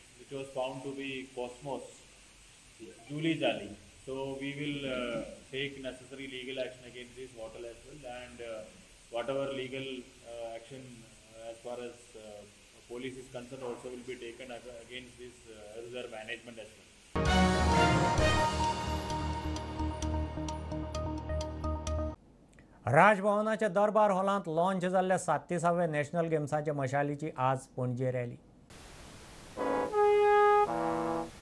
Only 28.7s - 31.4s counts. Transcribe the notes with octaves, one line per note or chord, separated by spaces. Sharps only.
A1 D#2 G#2 C#4 B4
G#4
A#2 E3